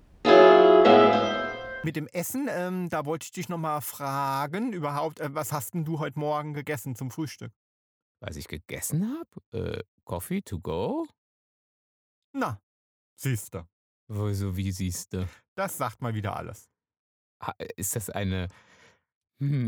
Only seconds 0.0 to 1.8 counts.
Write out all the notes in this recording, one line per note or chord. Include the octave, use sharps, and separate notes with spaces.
F#3 E4 F4 G#4
A2 G#3 B3 E5 F5
C5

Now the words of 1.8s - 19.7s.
mit dem Essen, ähm, da wollte ich dich nochmal fragen, überhaupt, äh, was hast denn du heute Morgen gegessen zum Frühstück? Was ich gegessen habe? Äh, Coffee to go? Na, siehste, So, wie siehst du? das sagt mal wieder alles. Ist das eine... Hm.